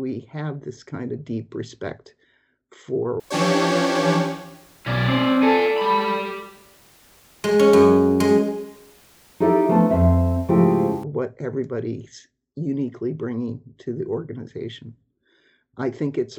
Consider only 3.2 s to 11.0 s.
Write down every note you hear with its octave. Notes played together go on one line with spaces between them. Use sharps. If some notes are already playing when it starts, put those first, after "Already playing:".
E3 F3 C#4 D4 G4 C#5
B1 C#4 D5
C4
A4 D5 G#5
G4 B5
G#3
C#4
F#2
G#3
D#4 E4 G4 A4 D5 E5
F3 A3 B3 D4 A5
F2 C4 E5
G#2 C#3 F3 A3 E4 G4